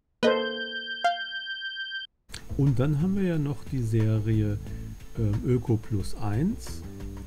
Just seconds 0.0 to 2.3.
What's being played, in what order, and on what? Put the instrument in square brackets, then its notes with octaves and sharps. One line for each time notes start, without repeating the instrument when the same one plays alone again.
[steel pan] A#3 A4 C5 [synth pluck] B4 D#5 [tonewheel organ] G6
[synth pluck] F5